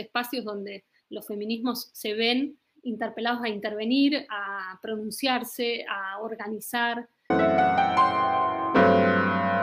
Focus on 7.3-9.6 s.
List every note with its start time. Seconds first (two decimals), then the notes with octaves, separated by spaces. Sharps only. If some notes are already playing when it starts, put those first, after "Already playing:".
Already playing: F#2 E3 A3 C4 F#5
7.39 E5
7.58 F#5
7.78 G5
7.97 C6
8.74 G2 F#3 A3 C4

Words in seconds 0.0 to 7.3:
espacios donde los feminismos se ven interpelados a intervenir, a pronunciarse, a organizar,